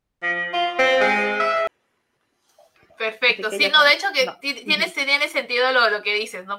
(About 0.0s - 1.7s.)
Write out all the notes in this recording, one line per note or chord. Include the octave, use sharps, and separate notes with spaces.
F3
F4
C4
G#3
E5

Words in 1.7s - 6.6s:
Perfecto, sí, no, de hecho que tiene, tiene sentido lo, lo que dices, ¿no?